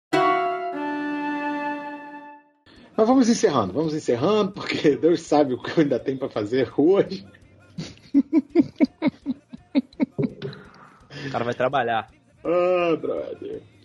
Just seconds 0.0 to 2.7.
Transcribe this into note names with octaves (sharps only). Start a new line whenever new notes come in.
E4 F#4 E5 F5
D4 A5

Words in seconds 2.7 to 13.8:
Mas vamos encerrando, vamos encerrando, porque Deus sabe o que eu ainda tenho pra fazer hoje. O cara vai trabalhar. Ah, brother.